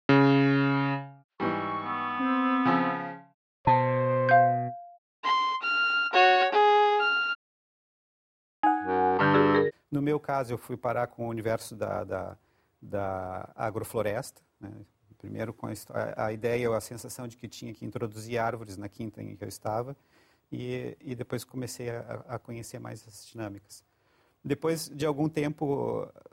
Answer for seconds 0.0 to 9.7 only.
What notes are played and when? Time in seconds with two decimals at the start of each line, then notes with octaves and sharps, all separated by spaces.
0.09 C#3
1.40 G#2 E3 G3 C#6 E6
1.84 B3
2.20 C4 C5 E6
2.65 C#3 F3
3.67 B2 C5 A5
4.29 F5 G6
5.24 C6
5.62 F6
6.13 F#4 C#5
6.52 G#4
7.00 F6
8.63 D#4 F#5 G#5
8.83 F#2
9.19 G2 D3 D4 A5 F6 G6
9.34 F#4 G#4 D5 E6
9.55 G#4 A#4 A#6